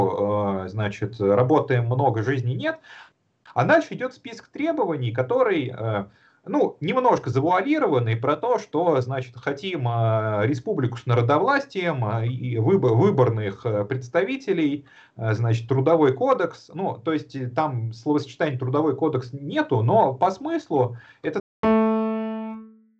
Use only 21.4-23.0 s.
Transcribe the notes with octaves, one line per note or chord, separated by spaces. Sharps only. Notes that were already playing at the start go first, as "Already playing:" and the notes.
A3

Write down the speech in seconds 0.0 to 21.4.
а, значит, работаем много, жизни нет. А дальше идет список требований, который ну, немножко завуалированный про то, что, значит, хотим э, республику с народовластием, э, и выбор, выборных э, представителей, значит, трудовой кодекс, ну, то есть там словосочетания трудовой кодекс нету, но по смыслу это